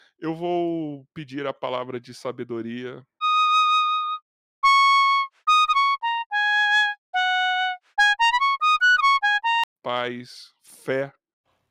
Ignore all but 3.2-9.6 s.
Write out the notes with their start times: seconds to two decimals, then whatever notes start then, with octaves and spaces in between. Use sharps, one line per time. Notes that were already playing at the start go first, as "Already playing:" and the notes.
Already playing: D#6
4.63 C#6
5.47 D#6
5.68 D#6
5.75 C#6
6.02 A#5
6.31 G#5
7.14 F#5
7.98 G#5
8.19 A#5
8.32 B5
8.40 C#6
8.61 D#6
8.81 F#6
8.98 D#6
9.02 C#6
9.22 G#5
9.44 A#5